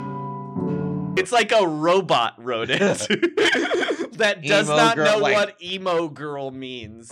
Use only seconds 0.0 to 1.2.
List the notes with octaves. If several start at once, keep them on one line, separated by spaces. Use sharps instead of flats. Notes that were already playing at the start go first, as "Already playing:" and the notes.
Already playing: C#3 G3 B3 B5
F#2 D3 A3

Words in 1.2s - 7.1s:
It's like a robot wrote it that does Emo not girl, know like- what emo girl means.